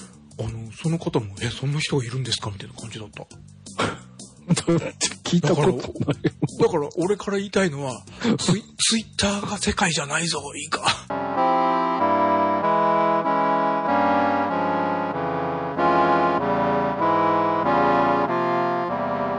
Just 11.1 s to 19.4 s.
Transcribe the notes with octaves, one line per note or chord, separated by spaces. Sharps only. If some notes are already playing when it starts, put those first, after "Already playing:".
Already playing: F2 C3 G3 C#4
F3 C4 E4 G4
G2 G3 A#3 E4
E3 G#3 E4
E3 G#3 C#4 E4
G2 G3 A#3 C#4
G2 F3 G#3 C#4
F2 C#3 E3
F2 E3 G#3 C#4 F4
E2 C#3 G3
G#2 E3 G#3 E4
E2 C#3 G3 C#4 F4
C3 F3 A#3 F4
E2 C3 G3 A#3